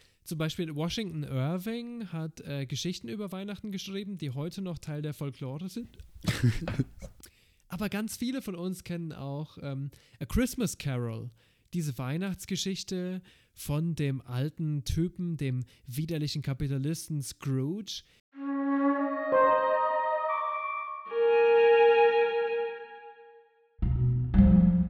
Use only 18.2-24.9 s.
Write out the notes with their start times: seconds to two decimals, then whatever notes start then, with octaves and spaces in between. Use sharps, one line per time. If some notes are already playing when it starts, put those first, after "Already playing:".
18.34 C#4
18.99 D#5
19.32 C5 A#5
20.29 C#6 D6
21.11 A#4 G#5
23.82 B2
24.34 F3 G3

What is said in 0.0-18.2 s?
Zum Beispiel Washington Irving hat äh, Geschichten über Weihnachten geschrieben, die heute noch Teil der Folklore sind. Aber ganz viele von uns kennen auch ähm, A Christmas Carol, diese Weihnachtsgeschichte von dem alten Typen, dem widerlichen Kapitalisten Scrooge,